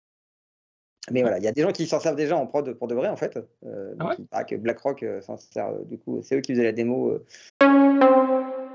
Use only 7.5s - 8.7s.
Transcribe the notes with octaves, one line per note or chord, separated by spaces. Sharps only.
C#4
C4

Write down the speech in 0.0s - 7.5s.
mais voilà, il y a des gens qui s'en servent déjà en prod pour de vrai, en fait. Ah il paraît que BlackRock s'en sert, du coup, c'est eux qui faisaient la démo.